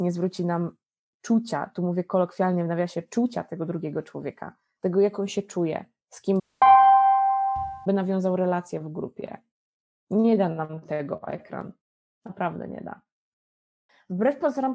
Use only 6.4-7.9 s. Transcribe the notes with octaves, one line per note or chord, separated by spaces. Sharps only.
G5 C6